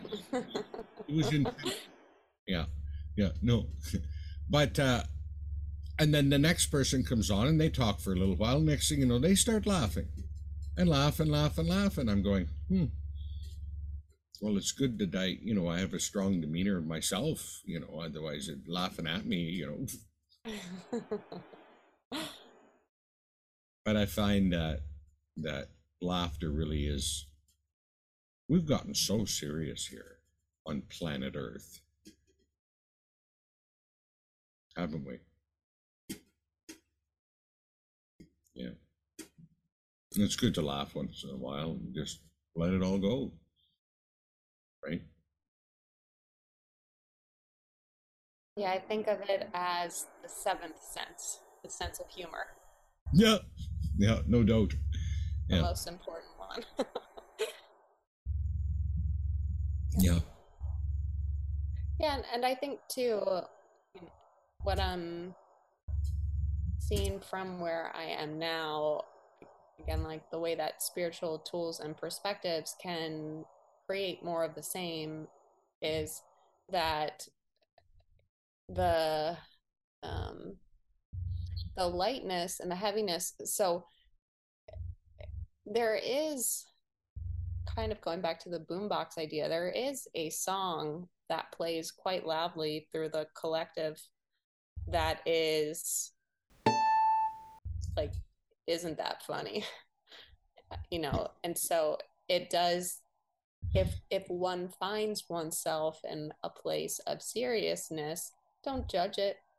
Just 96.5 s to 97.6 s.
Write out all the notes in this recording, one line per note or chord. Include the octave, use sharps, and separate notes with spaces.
A5